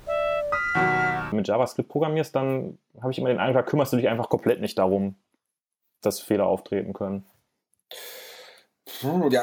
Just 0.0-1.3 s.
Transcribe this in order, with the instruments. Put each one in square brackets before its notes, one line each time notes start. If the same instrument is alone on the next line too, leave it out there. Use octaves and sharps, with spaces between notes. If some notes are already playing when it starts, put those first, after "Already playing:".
[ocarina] D5 [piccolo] E5
[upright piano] D#6 [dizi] F6 [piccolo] B6
[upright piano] D#2 B2 F#3 [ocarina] F#5